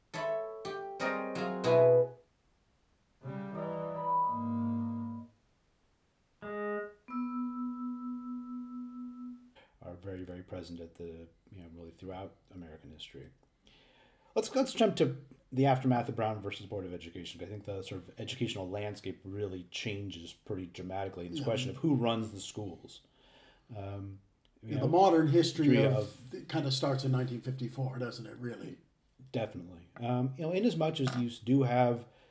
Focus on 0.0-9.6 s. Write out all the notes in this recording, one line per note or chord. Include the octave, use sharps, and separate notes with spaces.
A4 C#5 E5 B5
G4
G3 C4 G#4 A#4 C#5 D#5
F#3 F4 G#4
B2 B3 E4 G#4 B4
C#3 G3
E3 D5 D#5 A#5
C#5 B5
G#2 A#3
G#3
B3 E6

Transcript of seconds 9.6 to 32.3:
are very very present at the you know really throughout American history. Let's let's jump to the aftermath of Brown versus Board of Education. I think the sort of educational landscape really changes pretty dramatically. This question of who runs the schools. Um, know, the modern history of, of kind of starts in 1954, doesn't it? Really, definitely. Um, you know, in as much as you do have